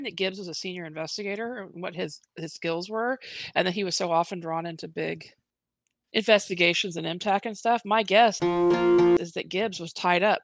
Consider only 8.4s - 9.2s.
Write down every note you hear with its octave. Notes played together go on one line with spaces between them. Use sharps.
F3
A#3 F4
F3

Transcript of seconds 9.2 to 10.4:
is that Gibbs was tied up